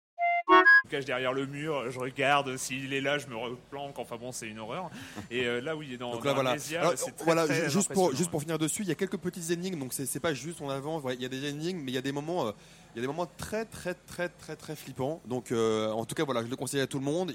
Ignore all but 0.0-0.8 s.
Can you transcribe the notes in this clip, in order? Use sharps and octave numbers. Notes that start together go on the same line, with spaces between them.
F5
E4 F#4 A#5 C#6
C6 G#6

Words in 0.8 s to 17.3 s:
cache derrière le mur, je regarde s'il est là, je me replanque. Enfin bon, c'est une horreur. Et euh, là, oui, dans, Donc dans là, voilà. Amnesia, Alors, c'est très, voilà, très ju- juste pour juste pour finir dessus, il y a quelques petites énigmes, donc c'est c'est pas juste on avance. Il y a des énigmes, mais il y a des moments, euh, il y a des moments très très très très très flippants. Donc euh, en tout cas, voilà, je le conseille à tout le monde.